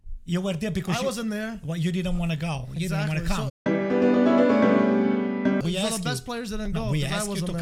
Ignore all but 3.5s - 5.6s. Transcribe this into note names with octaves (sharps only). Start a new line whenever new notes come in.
E3 G3
B3 D4
B3 D4
B3 D4
C#4 E4
B3 D4
A3 C#4
G3 B3
G3